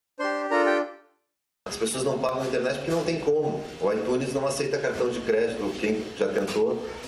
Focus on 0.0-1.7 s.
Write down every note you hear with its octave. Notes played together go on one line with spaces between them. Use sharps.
D4 G4 C5 C6
D4 F4 A4 A#4 A#5
G4 G5